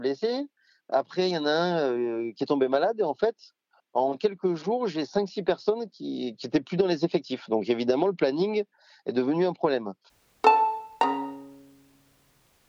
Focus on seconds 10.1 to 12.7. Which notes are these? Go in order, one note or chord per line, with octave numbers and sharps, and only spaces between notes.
A4 A5
C#3 A#5